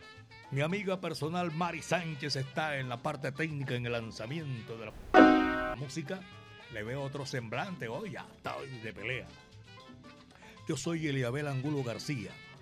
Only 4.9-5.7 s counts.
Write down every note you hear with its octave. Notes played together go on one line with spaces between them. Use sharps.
C4 D#4 F#4